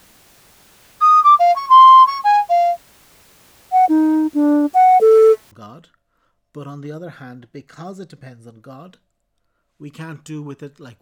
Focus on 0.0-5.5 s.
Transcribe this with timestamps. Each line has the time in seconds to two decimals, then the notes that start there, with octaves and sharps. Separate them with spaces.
1.01 D#6
1.24 D6
1.39 F5
1.56 C#6
1.69 C6
2.07 C#6
2.24 G#5
2.49 F5
3.72 F#5
3.89 D#4
4.34 D4
4.74 F#5
5.01 A4